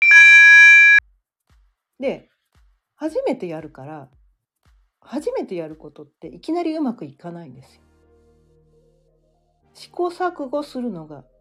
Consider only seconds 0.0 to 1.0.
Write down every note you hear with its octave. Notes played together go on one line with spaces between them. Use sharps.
D7
G#6
D7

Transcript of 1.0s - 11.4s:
で初めてやるから初めてやることっていきなりうまくいかないんですよ。試行錯誤するのが